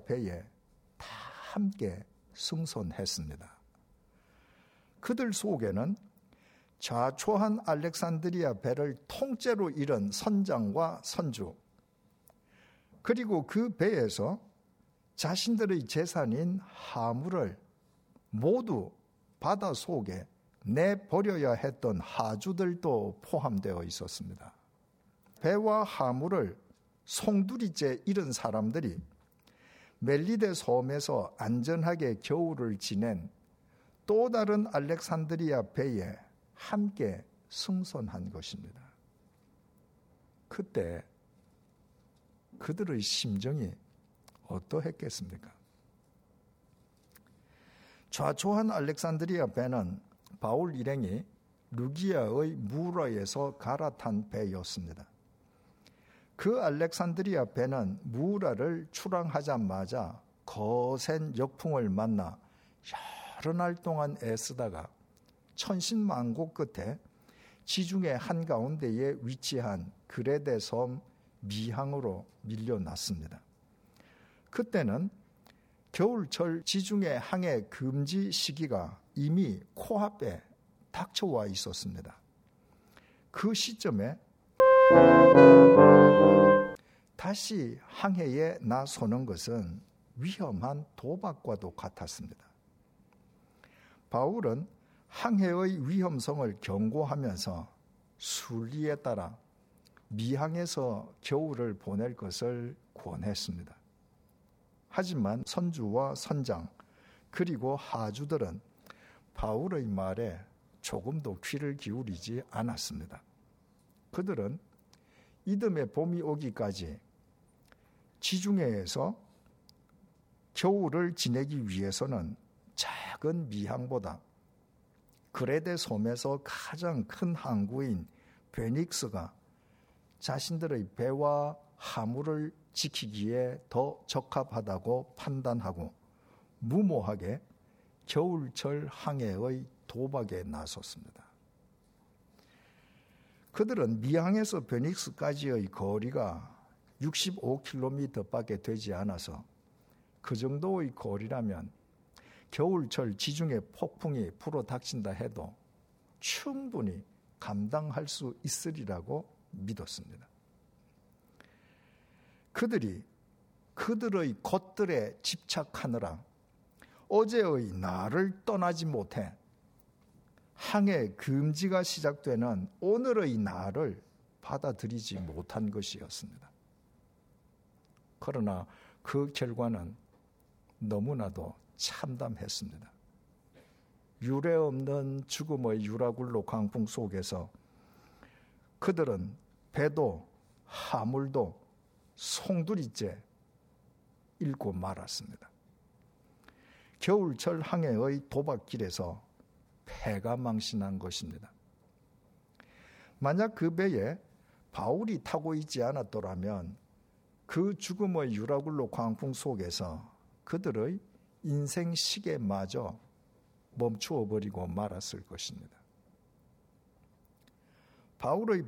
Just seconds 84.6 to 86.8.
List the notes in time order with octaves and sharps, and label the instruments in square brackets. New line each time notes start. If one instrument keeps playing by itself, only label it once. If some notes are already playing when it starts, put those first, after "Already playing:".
Already playing: [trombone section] C5
E2 C#3 E3
F#2 C#3 E3 B4
G2 D3 C5
G2 D#3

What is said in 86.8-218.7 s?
다시 항해에 나서는 것은 위험한 도박과도 같았습니다. 바울은 항해의 위험성을 경고하면서 순리에 따라 미항에서 겨울을 보낼 것을 권했습니다. 하지만 선주와 선장 그리고 하주들은 바울의 말에 조금도 귀를 기울이지 않았습니다. 그들은 이듬해 봄이 오기까지 지중해에서 겨울을 지내기 위해서는 작은 미항보다 그레데 섬에서 가장 큰 항구인 베닉스가 자신들의 배와 하물을 지키기에 더 적합하다고 판단하고 무모하게 겨울철 항해의 도박에 나섰습니다. 그들은 미항에서 베닉스까지의 거리가 65km밖에 되지 않아서 그 정도의 거리라면 겨울철 지중해 폭풍이 불어 닥친다 해도 충분히 감당할 수 있으리라고 믿었습니다. 그들이 그들의 것들에 집착하느라 어제의 나를 떠나지 못해 항해 금지가 시작되는 오늘의 나를 받아들이지 못한 것이었습니다. 그러나 그 결과는 너무나도 참담했습니다. 유례 없는 죽음의 유라굴로 강풍 속에서 그들은 배도 하물도 송두리째 잃고 말았습니다. 겨울철 항해의 도박길에서 폐가 망신한 것입니다. 만약 그 배에 바울이 타고 있지 않았더라면 그 죽음의 유라굴로 광풍 속에서 그들의 인생 시계마저 멈추어 버리고 말았을 것입니다. 바울의